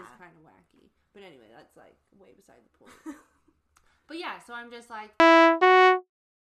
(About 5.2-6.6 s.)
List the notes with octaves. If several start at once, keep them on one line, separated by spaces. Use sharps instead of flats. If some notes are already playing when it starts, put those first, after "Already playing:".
Already playing: E4
F#4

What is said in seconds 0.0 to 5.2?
is kind of wacky. But anyway, that's like way beside the point. but yeah, so I'm just like